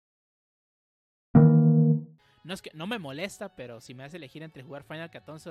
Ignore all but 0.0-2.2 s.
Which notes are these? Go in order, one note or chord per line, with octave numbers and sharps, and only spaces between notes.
D#3 E3 A#3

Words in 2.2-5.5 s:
no es que no me molesta, pero si me hace elegir entre jugar Final 14